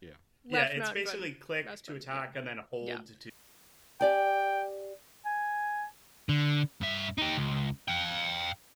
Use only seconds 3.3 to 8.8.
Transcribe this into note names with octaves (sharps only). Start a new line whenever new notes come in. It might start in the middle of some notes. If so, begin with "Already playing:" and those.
G4 D5 G5 G#5
G#5
D3
G2 E5
D#4 G4
C#2
F5 G5